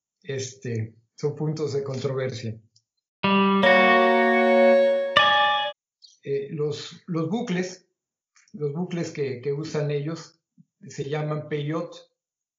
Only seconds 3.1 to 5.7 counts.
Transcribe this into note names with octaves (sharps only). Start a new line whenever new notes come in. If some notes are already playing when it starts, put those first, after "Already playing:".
G3
A#3 F#4 C#5
D5 G#5